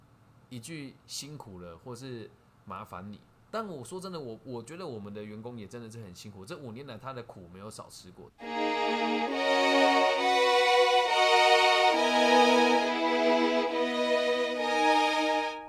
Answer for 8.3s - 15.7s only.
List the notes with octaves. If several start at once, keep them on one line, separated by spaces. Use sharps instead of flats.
A#3 D#4 G#4
C#4 F#4 A#4 D#5 F#5
F#4 B4 F#5
F#4 A#4 D#5 F#5
B3 E4 A#4 D#5 G#5
B3 E4 G#4
B3 E4 B4 D#5
D#4 A#4 D#5 G#5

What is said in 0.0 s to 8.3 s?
一句辛苦了，或是麻烦你。但我说真的，我我觉得我们的员工也真的是很辛苦。这五年来，他的苦没有少吃过。